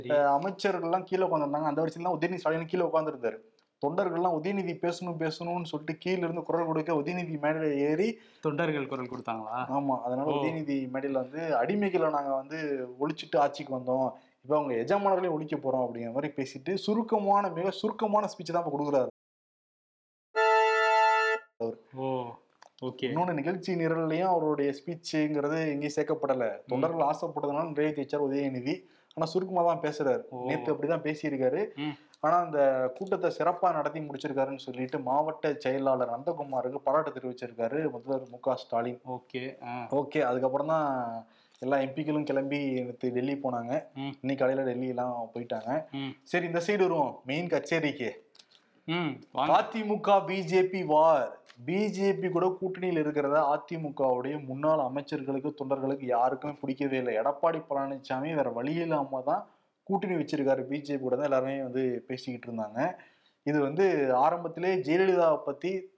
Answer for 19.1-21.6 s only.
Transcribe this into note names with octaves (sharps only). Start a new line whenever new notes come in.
A4 E5 A5 F6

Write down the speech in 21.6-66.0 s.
அவர். ஓகே இன்னொன்னு நிகழ்ச்சி நிரல்லையும் அவருடைய ஸ்பீச்சுங்கிறது எங்கேயும் சேர்க்கப்படல. தொண்டர்கள் ஆசைப்பட்டதுனால நிறைவேற்றி வச்சார் உதயநிதி. ஆனா சுருக்கமா தான் பேசுறாரு. நேத்து அப்படிதான் பேசியிருக்காரு. ஆனா அந்த கூட்டத்தை சிறப்பா நடத்தி முடிச்சிருக்காருன்னு சொல்லிட்டு மாவட்ட செயலாளர் நந்தகுமாருக்கு பாராட்டு தெரிவிச்சிருக்காரு முதல்வர் மு க ஸ்டாலின். ஓகே ஓகே அதுக்கப்புறம் தான் எல்லா எம்பிக்களும் கிளம்பி டெல்லி போனாங்க. இன்னைக்கு காலையில டெல்லி எல்லாம் போயிட்டாங்க சரி இந்த சைடு வருவோம். மெயின் கச்சேரிக்கு. அதிமுக பிஜேபி வார் பிஜேபி கூட கூட்டணியில் இருக்கிறத அதிமுகவுடைய முன்னாள் அமைச்சர்களுக்கு தொண்டர்களுக்கு யாருக்குமே பிடிக்கவே இல்லை. எடப்பாடி பழனிசாமி வேற வழி இல்லாம தான் கூட்டணி வச்சிருக்காரு பிஜேபி கூட தான் எல்லாருமே வந்து பேசிக்கிட்டு இருந்தாங்க. இது வந்து ஆரம்பத்திலே ஜெயலலிதாவை பத்தி